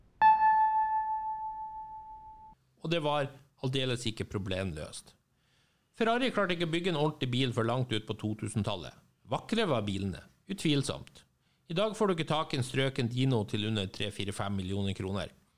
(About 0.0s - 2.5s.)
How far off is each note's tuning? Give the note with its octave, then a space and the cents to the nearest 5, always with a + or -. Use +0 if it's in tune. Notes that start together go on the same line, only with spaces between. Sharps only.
A5 -15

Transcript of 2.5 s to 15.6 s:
og det var aldeles ikke problemløst. Ferrari klarte ikke å bygge en ordentlig bil før langt ut på 2000-tallet. Vakre var bilene, utvilsomt. I dag får du ikke tak i en strøken Dino til under 3-4-5 millioner kroner.